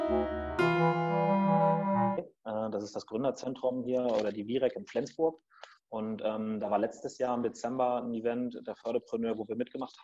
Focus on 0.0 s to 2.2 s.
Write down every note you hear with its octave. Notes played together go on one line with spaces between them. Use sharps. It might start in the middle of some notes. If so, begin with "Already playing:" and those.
Already playing: D#4 E4 F#4
D2
D2
C3
E3 F4
E3
E3
G3
G3
E3
G3
G3
A#2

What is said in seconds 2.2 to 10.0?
Äh, das ist das Gründerzentrum hier oder die VIREC in Flensburg. Und ähm, da war letztes Jahr im Dezember ein Event der Förderpreneur, wo wir mitgemacht